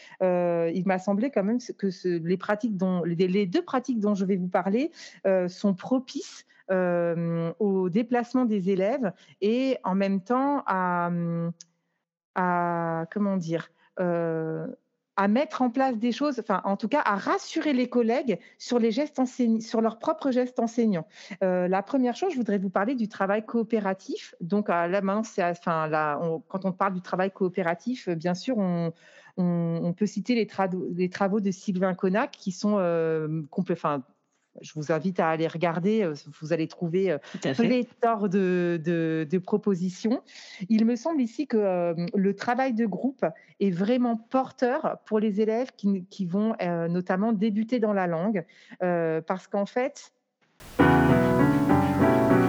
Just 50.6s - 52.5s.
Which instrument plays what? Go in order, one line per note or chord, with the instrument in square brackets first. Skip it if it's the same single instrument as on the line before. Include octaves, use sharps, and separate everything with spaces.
[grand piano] E2 C#3 E3 B3 F#4
B2 F#3 B3 E4
D3 A3 C#4
F#2 C#3 G3 D4 G4
B2 A3 C#4 E4 G4
B2 F#3 C#4 G4